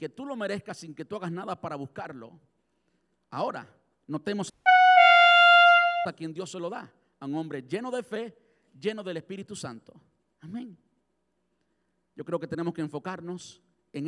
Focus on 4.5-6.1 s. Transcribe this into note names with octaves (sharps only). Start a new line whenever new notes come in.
F#5
F5